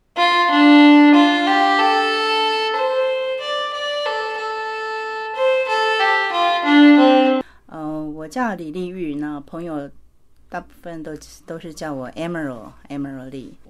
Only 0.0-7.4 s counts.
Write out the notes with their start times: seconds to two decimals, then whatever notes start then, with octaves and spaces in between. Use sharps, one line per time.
0.17 F4
0.50 D4
1.15 F4
1.47 G4
1.79 A4
2.77 C5
3.41 D5
3.74 D5
4.06 A4
4.38 A4
5.35 C5
5.68 A4
6.00 G4
6.32 F4
6.65 D4
6.98 C4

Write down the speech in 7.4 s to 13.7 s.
呃，我叫李丽玉，那朋友大部分都 都是叫我 Emerald Emerald 丽。